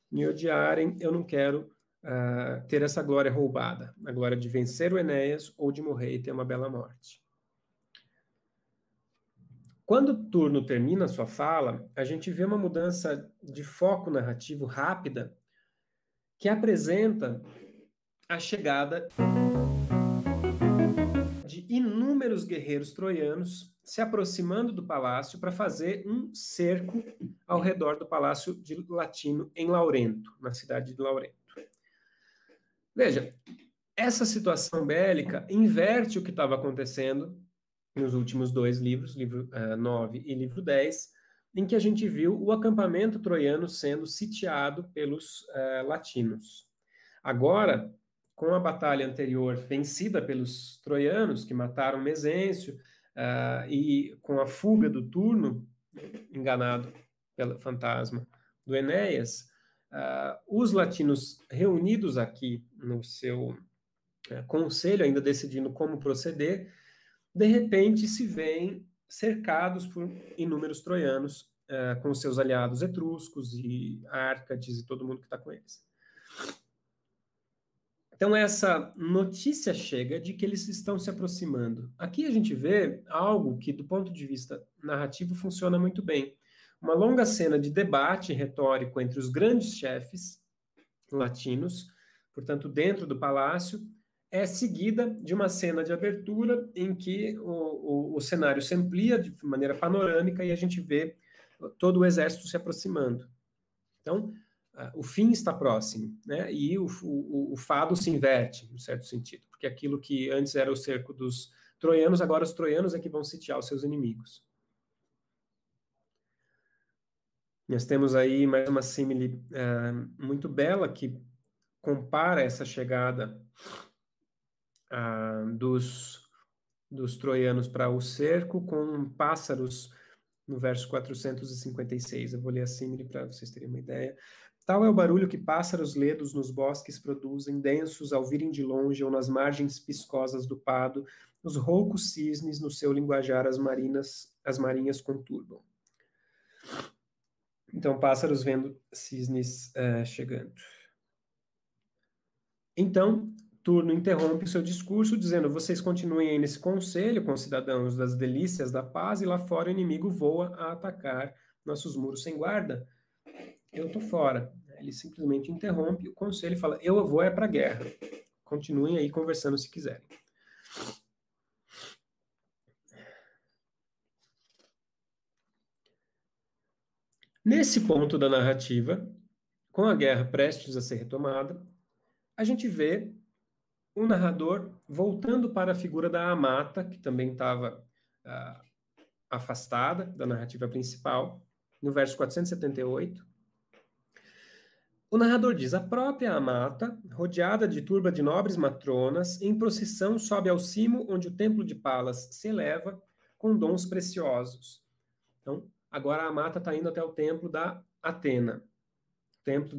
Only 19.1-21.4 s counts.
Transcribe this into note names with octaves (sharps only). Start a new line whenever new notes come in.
B2 F#3 A#3
B3
C#2
B2 F#3
E2 C#4
F#4
B2 G#3 F4
E4
E2 D#4
C#4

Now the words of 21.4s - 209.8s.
de inúmeros guerreiros troianos se aproximando do palácio para fazer um cerco ao redor do palácio de Latino em Laurento, na cidade de Laurento. Veja, essa situação bélica inverte o que estava acontecendo nos últimos dois livros, livro uh, eh, 9 e livro 10, em que a gente viu o acampamento troiano sendo sitiado pelos uh, latinos. Agora, com a batalha anterior vencida pelos troianos, que mataram Mesêncio, uh, e com a fuga do turno, enganado pelo fantasma do Enéas, uh, os latinos reunidos aqui no seu uh, conselho, ainda decidindo como proceder, de repente se veem cercados por inúmeros troianos, uh, com seus aliados etruscos e árcades e todo mundo que está com eles. Então, essa notícia chega de que eles estão se aproximando. Aqui a gente vê algo que, do ponto de vista narrativo, funciona muito bem. Uma longa cena de debate retórico entre os grandes chefes latinos, portanto, dentro do palácio, é seguida de uma cena de abertura em que o, o, o cenário se amplia de maneira panorâmica e a gente vê todo o exército se aproximando. Então, uh, o fim está próximo, né? E o, o, o, fado se inverte, no certo sentido, porque aquilo que antes era o cerco dos troianos, agora os troianos é que vão sitiar os seus inimigos. Nós temos aí mais uma símile uh, muito bela que compara essa chegada uh, dos, dos troianos para o cerco com pássaros no verso 456. Eu vou ler a símile para vocês terem uma ideia. Tal é o barulho que pássaros ledos nos bosques produzem, densos ao virem de longe ou nas margens piscosas do pado, os roucos cisnes no seu linguajar as marinas, as marinhas conturbam. Então, pássaros vendo cisnes uh, chegando. Então, Turno interrompe o seu discurso, dizendo: Vocês continuem aí nesse conselho com cidadãos das delícias da paz, e lá fora o inimigo voa a atacar nossos muros sem guarda eu tô fora. Ele simplesmente interrompe o conselho e fala: eu vou é para guerra. Continuem aí conversando se quiserem. Nesse ponto da narrativa, com a guerra prestes a ser retomada, a gente vê o narrador voltando para a figura da Amata, que também estava uh, afastada da narrativa principal, no verso 478 o narrador diz: a própria Amata, rodeada de turba de nobres matronas, em procissão sobe ao cimo onde o templo de Palas se eleva com dons preciosos. Então, agora a Amata está indo até o templo da Atena, templo